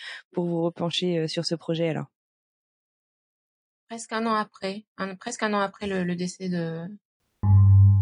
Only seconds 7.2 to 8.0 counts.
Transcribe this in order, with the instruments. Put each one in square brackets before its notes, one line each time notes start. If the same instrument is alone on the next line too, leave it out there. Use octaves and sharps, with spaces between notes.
[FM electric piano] G2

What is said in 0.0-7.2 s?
pour vous repencher sur ce projet alors? Presque un an après, presque un an après le, le décès de,